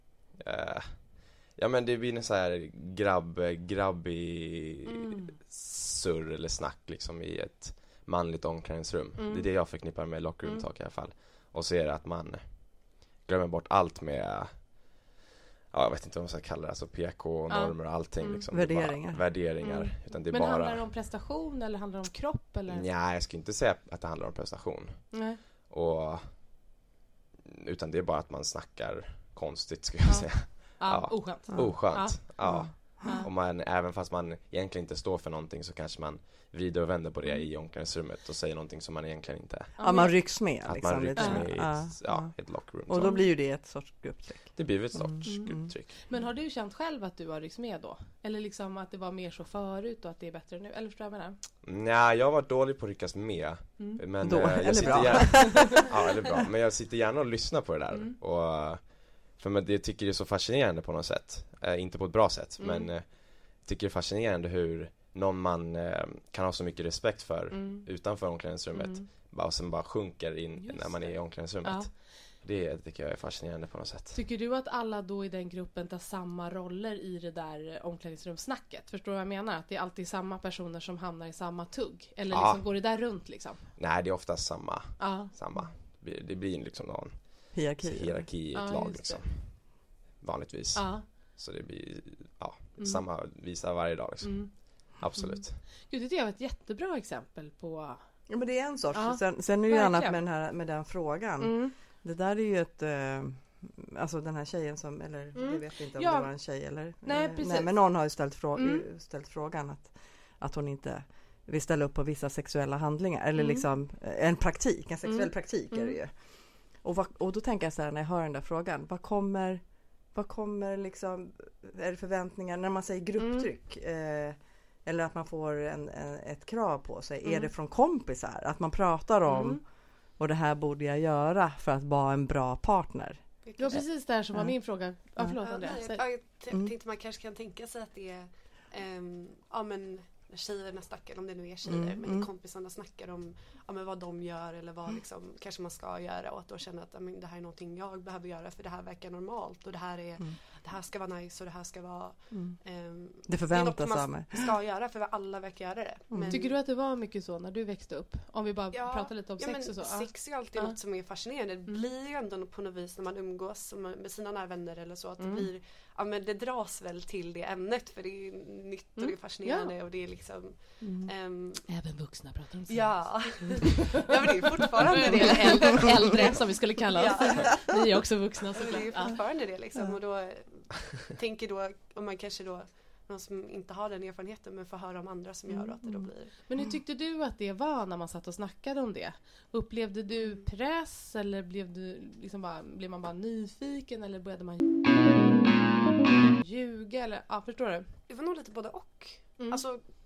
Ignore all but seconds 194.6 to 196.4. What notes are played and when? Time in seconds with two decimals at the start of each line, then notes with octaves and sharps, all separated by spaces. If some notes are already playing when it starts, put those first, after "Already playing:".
Already playing: C#4 E4
194.86 B2 C#4 E4
194.96 B3 D#4
195.06 A#3 C#4
195.16 G#3 B3
195.47 A#2
195.86 D#4
195.99 C#4
196.06 B2 B3
196.23 A#3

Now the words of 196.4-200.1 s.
ljuga? Eller, ja, förstår du? Det var nog lite både och. Mm. Alltså